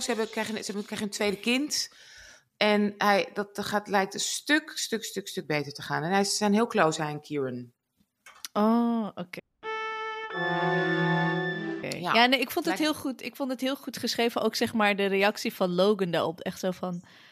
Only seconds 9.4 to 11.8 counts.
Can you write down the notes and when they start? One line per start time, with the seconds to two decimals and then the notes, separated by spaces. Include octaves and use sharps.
9.64 A4
10.34 E3 F3 F#4 C#5 A6
11.44 G#3 E4 G4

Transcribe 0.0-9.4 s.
Ze hebben, krijgen, ze hebben, krijgen een tweede kind. En hij, dat dat gaat, lijkt een stuk, stuk, stuk, stuk beter te gaan. En hij, ze zijn heel close, hij en Kieran. Oh, oké.